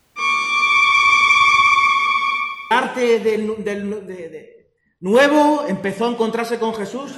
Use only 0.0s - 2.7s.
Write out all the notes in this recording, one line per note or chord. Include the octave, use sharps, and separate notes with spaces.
C#6 D6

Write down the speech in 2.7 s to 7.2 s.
arte de, nuevo empezó a encontrarse con Jesús